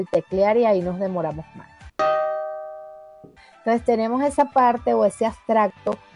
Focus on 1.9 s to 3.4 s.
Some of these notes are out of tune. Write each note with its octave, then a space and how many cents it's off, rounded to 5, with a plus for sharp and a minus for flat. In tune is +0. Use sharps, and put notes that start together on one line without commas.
G4 -20 D#5 +0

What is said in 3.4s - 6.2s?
Entonces tenemos esa parte o ese abstracto